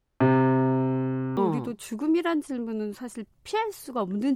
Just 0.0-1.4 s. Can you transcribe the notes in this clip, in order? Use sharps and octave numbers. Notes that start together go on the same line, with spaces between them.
C3